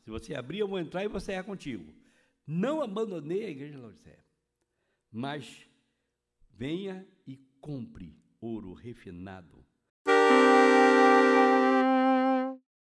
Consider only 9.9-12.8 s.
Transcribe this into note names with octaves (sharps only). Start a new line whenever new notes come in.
D4 G4 A#4
C4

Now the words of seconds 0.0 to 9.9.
Se você abrir, eu vou entrar e você é contigo. Não abandonei a igreja de Laodiceia. Mas venha e compre ouro refinado,